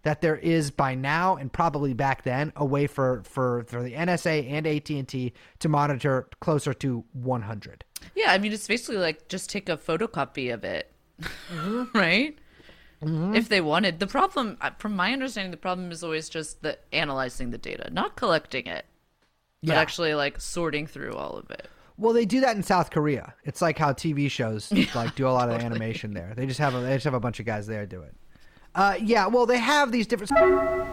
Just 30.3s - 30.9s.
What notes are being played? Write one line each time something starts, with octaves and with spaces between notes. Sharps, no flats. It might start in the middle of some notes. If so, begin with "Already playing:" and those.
C#4
E5
F#4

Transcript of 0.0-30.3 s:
that there is by now and probably back then a way for for for the NSA and AT&T to monitor closer to 100. yeah, I mean, it's basically like just take a photocopy of it, Mm-hmm. right? If they wanted. The problem, uh, from my understanding, the problem is always just the analyzing the data, not collecting it, but Yeah. actually like sorting through all of it. Well, they do that in South Korea. It's like how TV shows like do a lot of animation there. They just have a, they just have a bunch of guys there do it. Uh, yeah, well, they have these different.